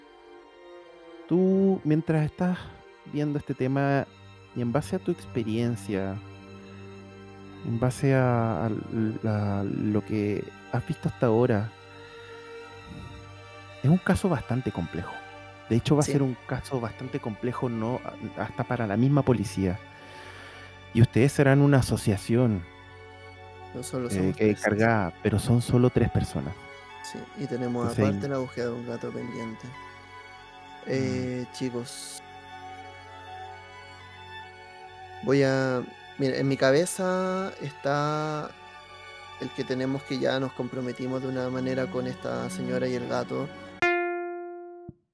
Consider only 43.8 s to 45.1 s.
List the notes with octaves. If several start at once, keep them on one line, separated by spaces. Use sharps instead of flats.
F4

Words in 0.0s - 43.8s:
tú mientras estás viendo este tema y en base a tu experiencia, en base a, lo que has visto hasta ahora, es un caso bastante complejo. De hecho, va Sí. a ser un caso bastante complejo no hasta para la misma policía. Y ustedes serán una asociación No solo eh, que cargada, pero son solo tres personas. Sí, y tenemos Entonces, aparte la búsqueda de un gato pendiente. Eh, chicos. Voy a. Mira, en mi cabeza está el que tenemos que ya nos comprometimos de una manera con esta señora y el gato.